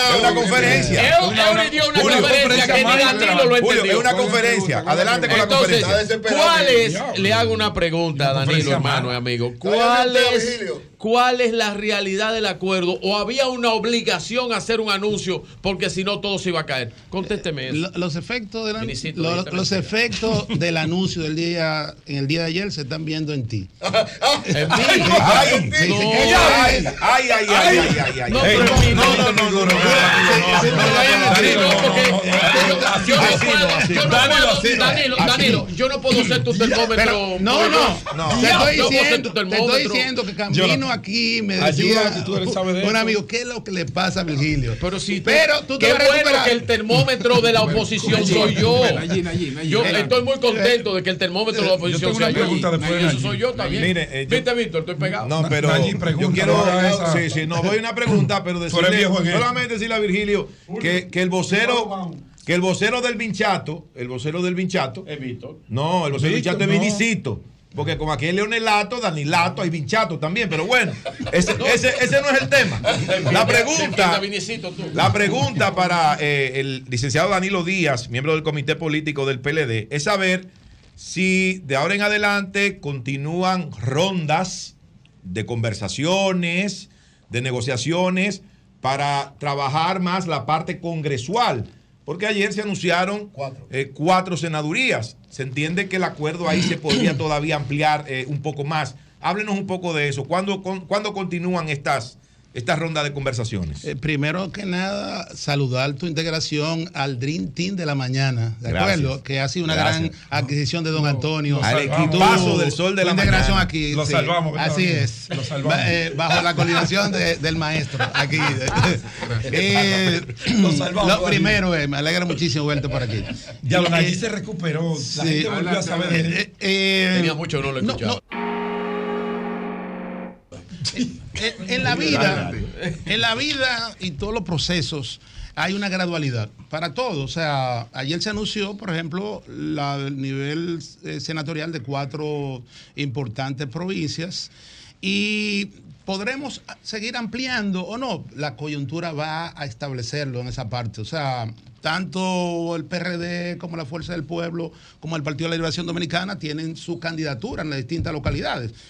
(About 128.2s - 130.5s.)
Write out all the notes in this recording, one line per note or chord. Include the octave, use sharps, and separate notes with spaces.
A#2 F#3 A#3 G#4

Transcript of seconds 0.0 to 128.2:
Es una conferencia. Eu- Eury dio una Julio, conferencia que ni Danilo lo entendió. es una conferencia. Adelante con la conferencia. ¿cuál es? Le hago una pregunta a Danilo, hermano y amigo. ¿Cuál es. ¿Cuál es la realidad del acuerdo? ¿O había una obligación a hacer un anuncio porque si no todo se iba a caer? Contésteme eso. Lo- Los efectos, del, ahorita los efectos del anuncio del día en el día de ayer se están viendo en ti. En mí. Ay, En ti. ay, ay, ay, ay, ay. No, no, no, no, no, no, no, Danilo, Danilo, yo no puedo ser tu termómetro. Pero, no, no, no. Te, estoy Yo puedo ser diciendo, te estoy diciendo que camino aquí me decía un amigo, ¿qué es lo que le pasa a Virgilio? Pero si Pero tú te vas a recuperar. Termómetro de la oposición soy yo. Allí, allí, allí. Yo estoy muy contento de que el termómetro de la oposición sea yo. eso soy yo también. Mire, eh, yo- Viste, Víctor, estoy pegado. No, pero yo quiero. Sí, sí, no, voy a una pregunta, pero decirle, solamente decirle a Virgilio que, que el vocero. Que el vocero del Vinchato, el vocero del Vinchato. Es Víctor. No, el vocero del Vinchato es. Vinicito. Porque como aquí hay Leonelato, Danilato, hay Vinchato también, pero bueno, ese, ese, ese no es el tema. La pregunta, la pregunta para eh, el licenciado Danilo Díaz, miembro del comité político del PLD, es saber si de ahora en adelante continúan rondas de conversaciones, de negociaciones para trabajar más la parte congresual. Porque ayer se anunciaron eh, cuatro senadurías. Se entiende que el acuerdo ahí se podría todavía ampliar eh, un poco más. Háblenos un poco de eso. ¿Cuándo, con- cuándo continúan estas, estas rondas de conversaciones? Eh, primero que nada, saludar tu integración al Dream Team de la mañana, ¿de Gracias. acuerdo? Que ha sido una Gracias. gran adquisición de don Antonio. Al equipazo del sol de tu la integración mañana. aquí. Lo sí. salvamos. Así es. Lo salvamos. Eh, bajo la coordinación de- del maestro aquí. Eh, Lo salvamos, lo primero, eh, me alegra muchísimo verte por aquí. Ya lo Eh, Nayib se recuperó. La sí. gente volvió a saber. Eh, eh, Tenía mucho que no lo no, escuchaba.